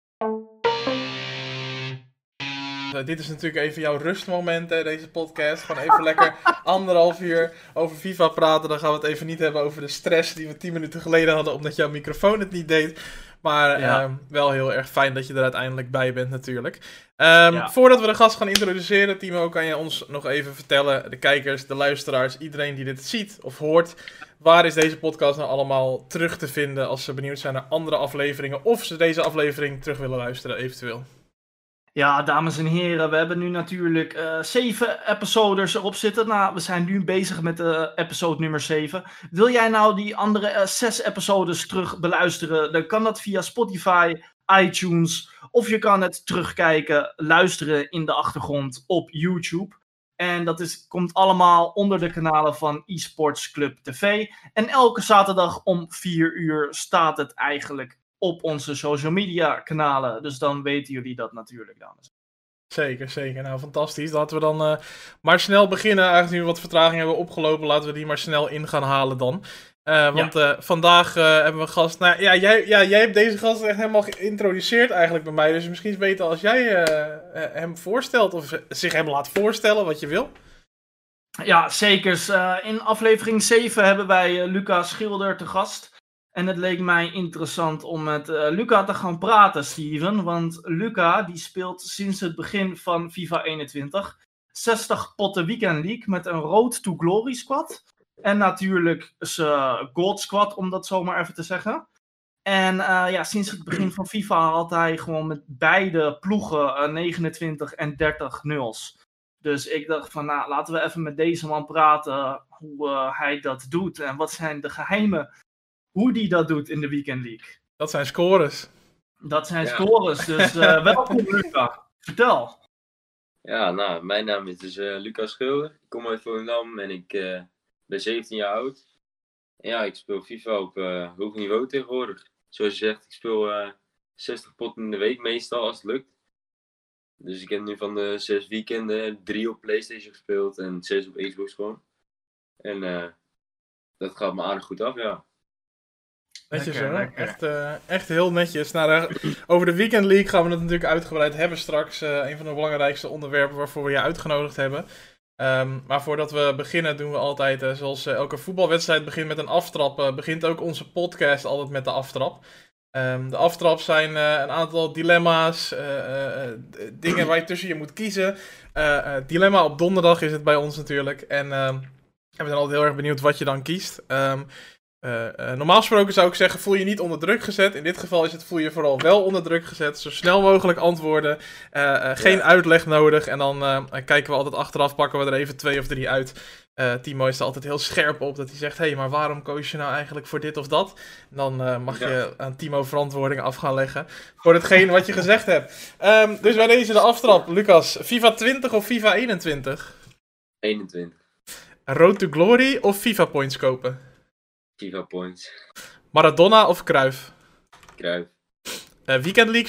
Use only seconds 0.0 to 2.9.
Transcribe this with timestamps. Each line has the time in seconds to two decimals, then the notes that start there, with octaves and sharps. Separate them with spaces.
0.21 A3
0.65 C3 A#4 D5
0.87 C4
2.41 C#3